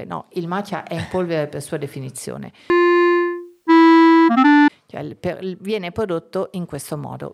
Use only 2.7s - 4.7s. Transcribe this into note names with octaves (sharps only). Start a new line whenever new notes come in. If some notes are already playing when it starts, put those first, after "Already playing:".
Already playing: F4
E4
A#3
C4
D4